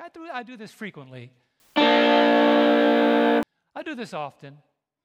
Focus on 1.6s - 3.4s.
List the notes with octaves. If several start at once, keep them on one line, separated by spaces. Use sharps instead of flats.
A#3 D4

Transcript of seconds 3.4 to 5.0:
I do this often.